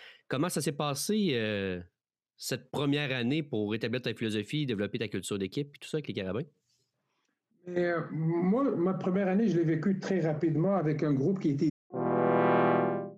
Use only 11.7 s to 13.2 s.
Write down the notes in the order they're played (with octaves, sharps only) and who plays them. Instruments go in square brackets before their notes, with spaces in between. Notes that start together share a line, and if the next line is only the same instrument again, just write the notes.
[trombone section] B2 E3 G3 G#3 F4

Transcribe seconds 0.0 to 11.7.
Comment ça s'est passé euh, cette première année pour établir ta philosophie, développer ta culture d'équipe et tout ça avec les carabins? Euh, moi, ma première année, je l'ai vécue très rapidement avec un groupe qui était